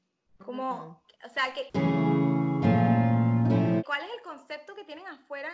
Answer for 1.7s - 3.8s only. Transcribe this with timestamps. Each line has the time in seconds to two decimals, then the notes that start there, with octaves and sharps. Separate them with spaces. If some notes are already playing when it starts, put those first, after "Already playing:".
1.74 C#3 E3 A3 C#4 G#4
2.62 A#2 F3 A3 C#4 F4
3.45 D#4
3.50 C3 F3 A3 C#4 E4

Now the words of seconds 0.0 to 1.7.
Como, o sea, que,